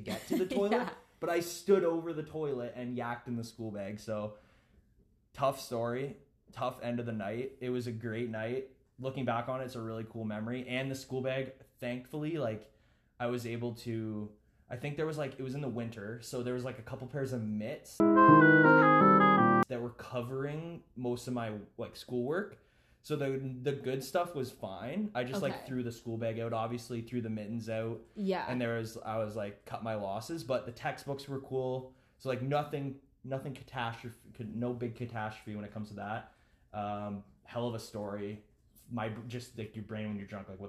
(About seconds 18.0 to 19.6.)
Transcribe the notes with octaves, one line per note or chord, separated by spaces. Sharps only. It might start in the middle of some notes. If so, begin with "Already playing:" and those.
Already playing: G#3 E4
C5
D#3
B4
C4 A#4
G#4
G3 A4
G#4
A#2 G4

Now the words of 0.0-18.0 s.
get to the toilet, Yeah. But I stood over the toilet and yacked in the school bag. So tough story, tough end of the night. It was a great night. Looking back on it, it's a really cool memory. And the school bag, thankfully, like I was able to. I think there was like it was in the winter, so there was like a couple pairs of mitts